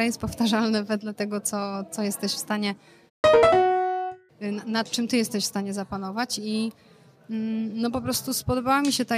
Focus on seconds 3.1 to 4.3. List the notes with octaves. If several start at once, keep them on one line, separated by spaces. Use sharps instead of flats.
D#5
A#4
E5
F#4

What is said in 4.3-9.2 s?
nad czym ty jesteś w stanie zapanować i Mm, no po prostu spodobała mi się ta